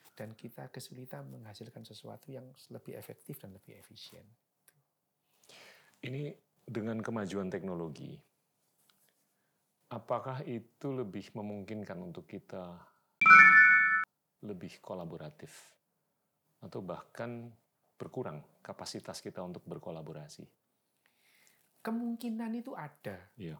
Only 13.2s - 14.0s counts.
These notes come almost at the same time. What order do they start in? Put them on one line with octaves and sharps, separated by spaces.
D7 E6 F#6 C#7 A6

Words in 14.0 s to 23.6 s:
lebih kolaboratif atau bahkan berkurang kapasitas kita untuk berkolaborasi? Kemungkinan itu ada, Iya.